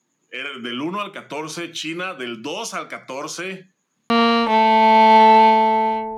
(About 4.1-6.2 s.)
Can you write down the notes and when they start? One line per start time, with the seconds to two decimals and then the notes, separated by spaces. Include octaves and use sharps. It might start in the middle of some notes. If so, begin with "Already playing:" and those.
Already playing: A#3
4.49 A3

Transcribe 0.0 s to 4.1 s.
Era del 1 al 14, China del 2 al 14.